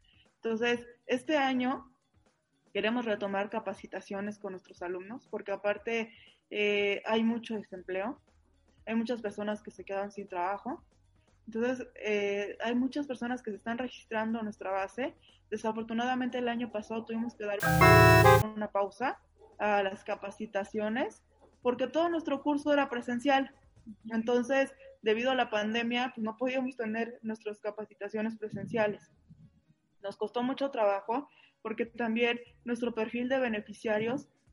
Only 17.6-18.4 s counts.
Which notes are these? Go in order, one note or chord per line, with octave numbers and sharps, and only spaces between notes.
D#2 C3 E3
A2 E4 F#4 G#4 E6
G4 G#4 C5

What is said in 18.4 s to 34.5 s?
una pausa a las capacitaciones porque todo nuestro curso era presencial. Entonces, debido a la pandemia, pues no podíamos tener nuestras capacitaciones presenciales. Nos costó mucho trabajo porque también nuestro perfil de beneficiarios